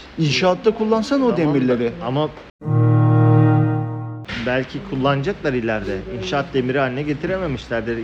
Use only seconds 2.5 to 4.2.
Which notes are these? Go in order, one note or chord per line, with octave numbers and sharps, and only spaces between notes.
A#2 D#3